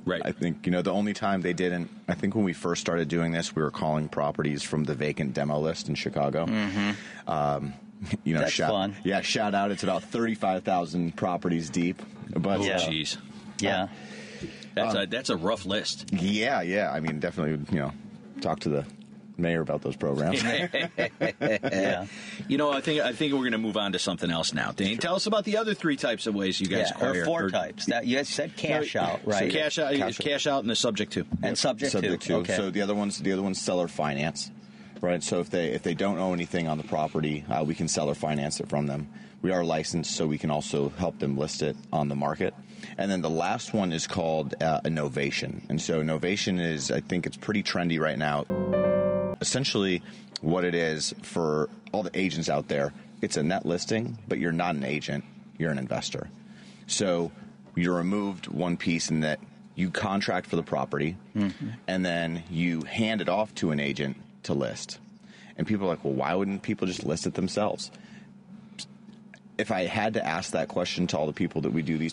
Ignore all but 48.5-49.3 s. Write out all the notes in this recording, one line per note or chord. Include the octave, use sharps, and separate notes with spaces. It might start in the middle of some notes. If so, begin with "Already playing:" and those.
Already playing: G1 G2 F#3 C5
D5
C5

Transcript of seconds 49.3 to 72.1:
Essentially, what it is for all the agents out there, it's a net listing, but you're not an agent; you're an investor. So you're removed one piece in that you contract for the property and then you hand it off to an agent to list. And people are like, well, why wouldn't people just list it themselves? If I had to ask that question to all the people that we do these